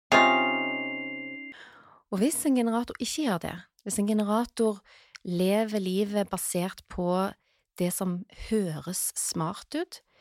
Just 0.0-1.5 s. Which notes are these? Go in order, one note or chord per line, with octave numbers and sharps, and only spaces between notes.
C3 C#4 D#4 F4 C7 F7